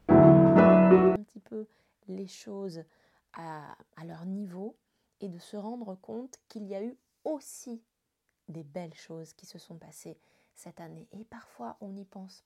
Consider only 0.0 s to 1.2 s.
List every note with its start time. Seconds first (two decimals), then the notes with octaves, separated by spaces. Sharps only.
0.09 E2 D3 F#3 B3 E4 F#4
0.55 F#3 D4 B4 E5
0.91 F#4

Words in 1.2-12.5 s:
un petit peu les choses à, leur niveau et de se rendre compte qu'il y a eu aussi des belles choses qui se sont passées cette année. Et parfois, on n'y pense